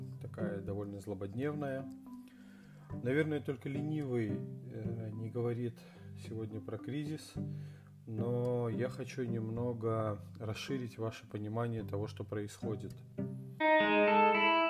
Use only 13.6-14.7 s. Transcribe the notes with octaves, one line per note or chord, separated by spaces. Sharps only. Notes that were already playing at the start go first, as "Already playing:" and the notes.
Already playing: D#4
G#3
A4
E4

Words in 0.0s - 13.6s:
такая довольно злободневная. Наверное, только ленивый э, не говорит сегодня про кризис, но я хочу немного расширить ваше понимание того, что происходит–